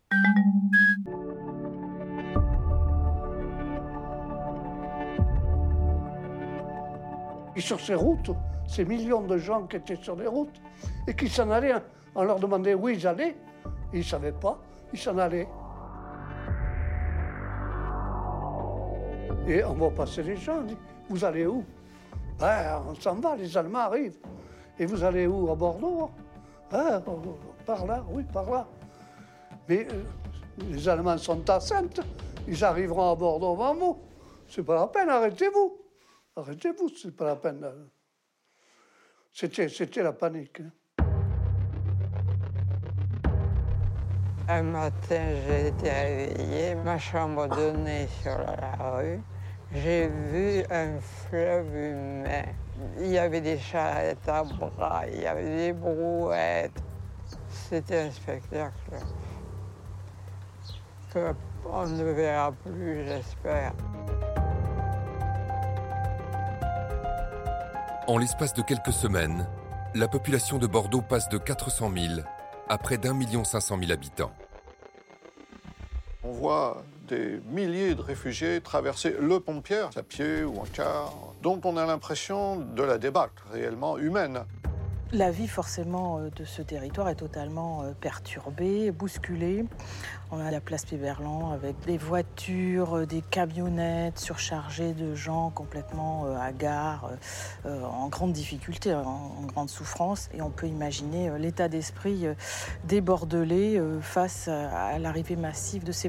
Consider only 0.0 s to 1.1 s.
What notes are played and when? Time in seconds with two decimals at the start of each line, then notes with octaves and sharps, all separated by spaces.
0.11 G3 G6
0.25 G#3
0.37 G3
0.73 G#6